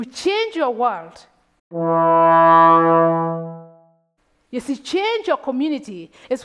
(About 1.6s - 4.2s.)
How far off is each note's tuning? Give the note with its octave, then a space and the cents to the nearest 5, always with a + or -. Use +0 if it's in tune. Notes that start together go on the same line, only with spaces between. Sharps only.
E3 +5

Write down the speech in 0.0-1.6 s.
change your world,